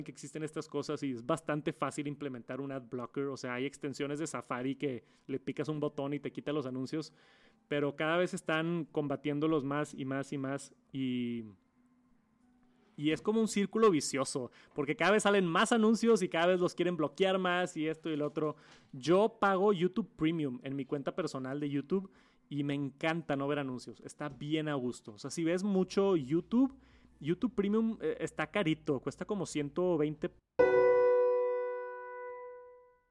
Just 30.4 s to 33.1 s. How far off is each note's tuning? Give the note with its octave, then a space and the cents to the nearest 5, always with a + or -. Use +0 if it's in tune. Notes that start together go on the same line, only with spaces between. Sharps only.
F#4 +25 B4 +0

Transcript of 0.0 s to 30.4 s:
que existen estas cosas y es bastante fácil implementar un ad blocker. O sea, hay extensiones de Safari que le picas un botón y te quita los anuncios, pero cada vez están combatiéndolos más y más y más y y es como un círculo vicioso, porque cada vez salen más anuncios y cada vez los quieren bloquear más y esto y lo otro. Yo pago YouTube Premium en mi cuenta personal de YouTube y me encanta no ver anuncios. Está bien a gusto. O sea, si ves mucho YouTube, YouTube Premium eh, está carito, cuesta como 120.